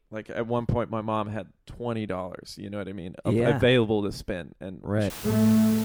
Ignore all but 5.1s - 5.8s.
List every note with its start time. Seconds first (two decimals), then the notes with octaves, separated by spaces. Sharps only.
5.23 A2 A3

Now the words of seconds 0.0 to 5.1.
Like at one point my mom had $20, you know what I mean? Yeah. available to spend and Right.